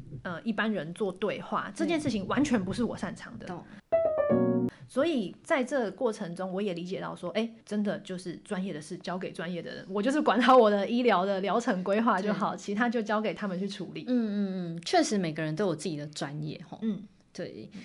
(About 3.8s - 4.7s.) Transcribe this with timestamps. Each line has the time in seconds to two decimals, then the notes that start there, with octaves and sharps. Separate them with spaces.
3.92 E5
4.05 D#5
4.18 D5
4.30 B2 F#3 A#3 C#4 C#5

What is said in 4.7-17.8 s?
所以在这过程中，我也理解到说，哎、欸，真的就是专业的事交给专业的人，我就是管好我的医疗的疗程规划就好，其他就交给他们去处理。嗯嗯嗯，确实每个人都有自己的专业哈，嗯。对，